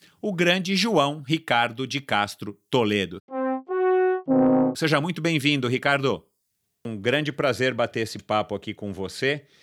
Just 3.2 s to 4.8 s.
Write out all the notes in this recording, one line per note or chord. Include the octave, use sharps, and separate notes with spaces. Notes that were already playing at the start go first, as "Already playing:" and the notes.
C4
F#4
B2 D#3 C4